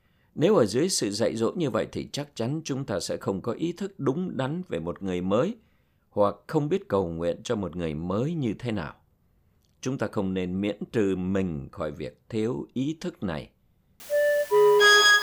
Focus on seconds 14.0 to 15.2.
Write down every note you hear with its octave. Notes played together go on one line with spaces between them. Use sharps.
D5
G#4 B5
D#6 G#6